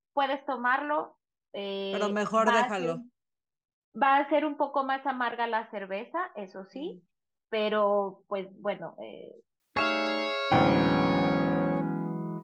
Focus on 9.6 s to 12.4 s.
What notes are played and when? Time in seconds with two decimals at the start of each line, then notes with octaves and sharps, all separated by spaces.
9.77 G3 A3 D#4 G#4 C#5 E5 F5
10.52 A1 D2 E3 F#3 G#3 B3 C#4 G5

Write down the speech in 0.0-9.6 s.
puedes tomarlo. Pero eh, mejor va a déjalo. ser, va a ser un poco más amarga la cerveza, eso sí, Mm. pero pues bueno, eh,